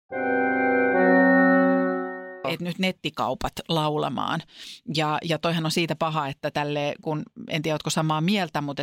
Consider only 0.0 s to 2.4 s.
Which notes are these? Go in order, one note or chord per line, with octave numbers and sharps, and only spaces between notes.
G2 B2 C4 C5 F#5 G5
F#3 C4 F#4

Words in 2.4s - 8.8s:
Että et nyt nettikaupat laulamaan. Ja, ja toihan on siitä paha, että tälle, kun en tiedä, ootko samaa mieltä, mutta